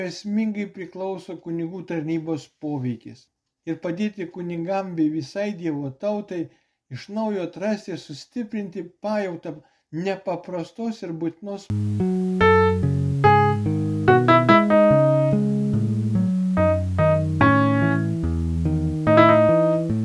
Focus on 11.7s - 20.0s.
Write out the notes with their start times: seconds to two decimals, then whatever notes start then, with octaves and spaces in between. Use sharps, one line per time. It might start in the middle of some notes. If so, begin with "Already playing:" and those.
Already playing: G#2
12.00 F#3
12.41 F#2 A4
12.83 C#3
13.24 G#2 G#4
13.66 D#3
14.08 B2 F#4
14.28 E4
14.49 G#3 E4
14.70 D#4
14.91 C#3
15.33 G#3
15.73 A2
16.15 F#3
16.57 F#2 D#4
16.98 D#3 D#4
17.40 A2 C#4
17.82 E3
18.24 E2
18.65 D#3
19.07 A2 D#4
19.17 E4
19.29 D#4
19.49 E3
19.90 A2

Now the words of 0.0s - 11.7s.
esmingai priklauso kunigų tarnybos poveikis ir padėti kunigam bei visai Dievo tautai iš naujo atrasti ir sustiprinti pajautą nepaprastos ir būtinos